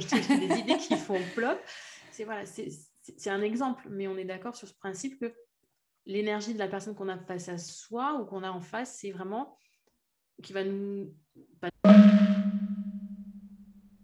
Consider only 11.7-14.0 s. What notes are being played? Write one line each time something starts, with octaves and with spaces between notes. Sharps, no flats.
G3 G#3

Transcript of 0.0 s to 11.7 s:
je dis des idées qui font plop. C'est voilà, c'est un exemple, mais on est d'accord sur ce principe que l'énergie de la personne qu'on a face à soi ou qu'on a en face, c'est vraiment qui va nous, pas